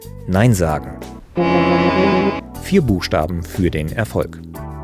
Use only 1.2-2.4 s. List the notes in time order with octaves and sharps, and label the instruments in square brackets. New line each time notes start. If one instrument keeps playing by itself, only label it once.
[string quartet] F2 C#3 E3 G#3 [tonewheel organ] F3
[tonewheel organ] F#3
G3
F#3
G3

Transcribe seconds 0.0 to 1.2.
Nein sagen.